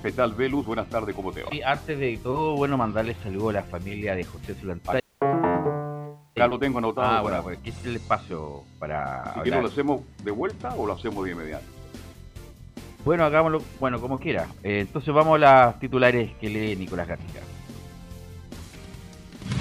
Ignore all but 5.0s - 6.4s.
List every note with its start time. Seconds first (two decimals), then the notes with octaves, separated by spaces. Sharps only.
5.22 C#3
5.33 E3
5.44 F2
5.54 D#3
5.65 D3